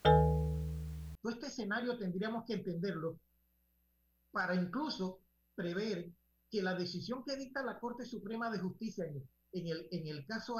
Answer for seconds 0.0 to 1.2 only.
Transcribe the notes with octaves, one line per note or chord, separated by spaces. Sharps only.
D2 D#3 A4 B4 G#5